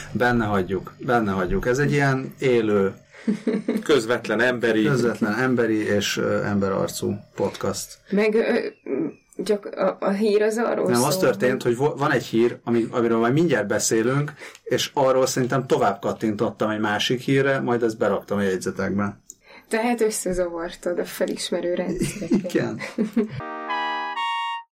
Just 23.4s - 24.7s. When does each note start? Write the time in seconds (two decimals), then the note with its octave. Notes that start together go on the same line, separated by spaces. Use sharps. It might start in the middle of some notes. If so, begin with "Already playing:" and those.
Already playing: A#3 D#4 G4
23.67 G#5 B5
24.14 A#5 C#6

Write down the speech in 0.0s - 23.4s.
Benne hagyjuk, benne hagyjuk. Ez egy ilyen élő... Közvetlen emberi... Közvetlen emberi és uh, emberarcú podcast. Meg uh, csak a, a hír az arról Nem, szól, az történt, hogy van egy hír, ami, amiről majd mindjárt beszélünk, és arról szerintem tovább kattintottam egy másik hírre, majd ezt beraktam a jegyzetekbe. Tehát összezavartad a felismerő rendszereket. Igen.